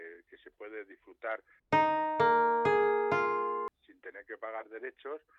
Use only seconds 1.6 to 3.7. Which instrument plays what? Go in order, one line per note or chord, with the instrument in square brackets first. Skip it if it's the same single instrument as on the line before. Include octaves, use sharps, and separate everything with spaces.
[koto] D#4
A#3
G#4
F4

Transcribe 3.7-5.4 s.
sin tener que pagar derechos,